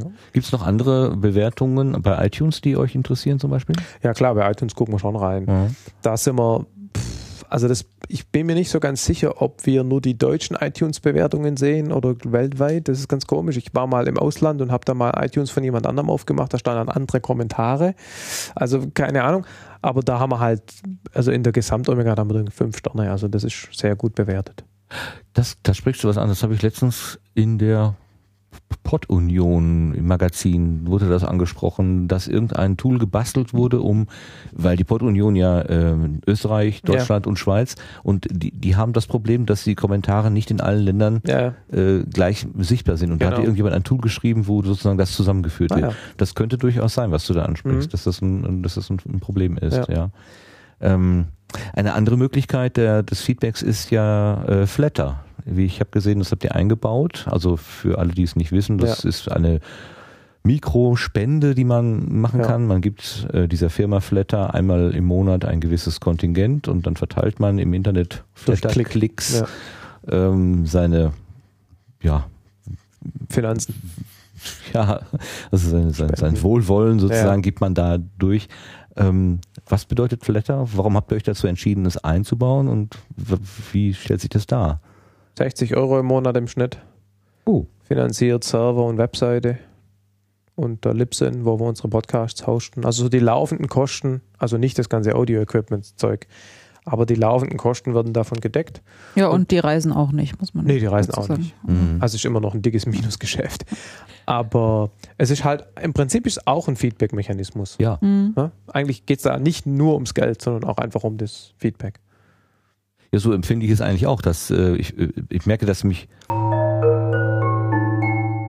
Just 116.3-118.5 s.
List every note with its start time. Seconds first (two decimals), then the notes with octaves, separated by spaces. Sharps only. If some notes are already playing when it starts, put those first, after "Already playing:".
Already playing: A2 A#5
116.52 D#5
116.82 A#4
117.13 C5
117.42 G4
117.72 D#4
118.02 G5